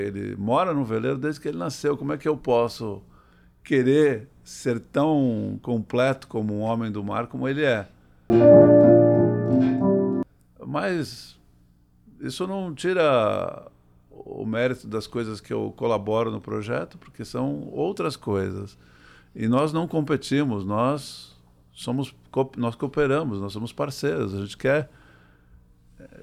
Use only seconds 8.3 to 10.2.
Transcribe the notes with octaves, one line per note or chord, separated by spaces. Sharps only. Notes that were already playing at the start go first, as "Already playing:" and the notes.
Already playing: A#2 F4
D4
F3 G#3
D4
A#2 F4
F3 G#3
C3
G3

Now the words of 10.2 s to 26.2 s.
Mas isso não tira o mérito das coisas que eu colaboro no projeto, porque são outras coisas. E nós não competimos, nós somos nós cooperamos, nós somos parceiros, a gente quer eh,